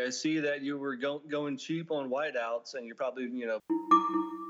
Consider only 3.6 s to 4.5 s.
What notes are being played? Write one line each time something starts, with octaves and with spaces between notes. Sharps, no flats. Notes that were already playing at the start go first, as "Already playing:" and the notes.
E4
E4 D6
E4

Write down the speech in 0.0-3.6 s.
I see that you were go- going cheap on wideouts, and you're probably you know